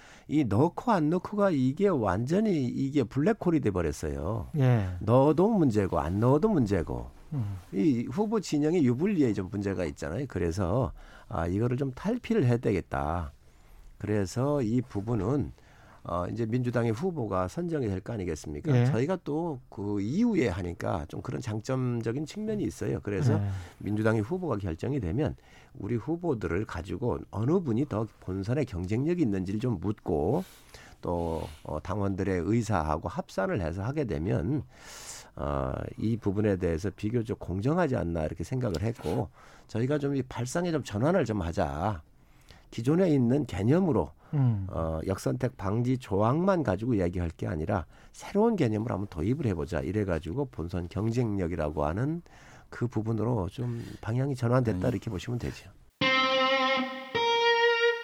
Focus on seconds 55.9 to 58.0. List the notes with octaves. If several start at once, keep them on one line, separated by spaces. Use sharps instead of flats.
C4
A#4